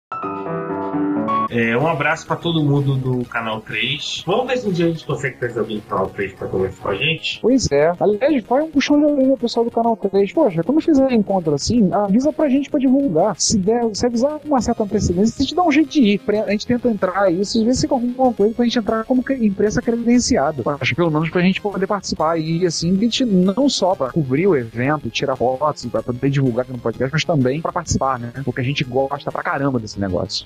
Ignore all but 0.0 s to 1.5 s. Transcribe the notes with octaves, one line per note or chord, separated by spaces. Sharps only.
E6
G2 D#6
E3
G2
D3
A2
C#6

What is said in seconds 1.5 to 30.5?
É, um abraço pra todo mundo do canal 3. Vamos ver se um dia a gente consegue trazer alguém do canal 3 pra conversar com a gente. Pois é. Aliás, foi um puxão de orelha pessoal do canal 3. Poxa, quando fizer encontro assim, avisa pra gente pra divulgar. Se der, se avisar com uma certa antecedência, a gente dá um jeito de ir. A gente tenta entrar isso, às vezes você arruma alguma coisa pra gente entrar como imprensa credenciada. Acho pelo menos pra gente poder participar e assim, a gente não só pra cobrir o evento, tirar fotos, pra poder divulgar aqui no podcast, mas também pra participar, né? Porque a gente gosta pra caramba desse negócio.